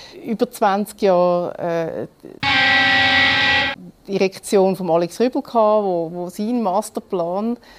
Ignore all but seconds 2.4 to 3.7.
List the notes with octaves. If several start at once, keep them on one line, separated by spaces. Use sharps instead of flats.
C4 C#4